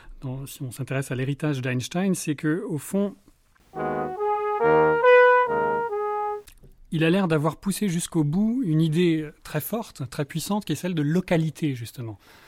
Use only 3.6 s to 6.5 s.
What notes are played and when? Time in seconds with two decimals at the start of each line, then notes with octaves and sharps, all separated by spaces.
3.74 D#2 D#3 G#3 B3 F#4
4.17 G#4
4.60 D#2 D#3 A#3 A#4
5.03 B4
5.46 D#2 C#3 G#3 A#4
5.89 G#4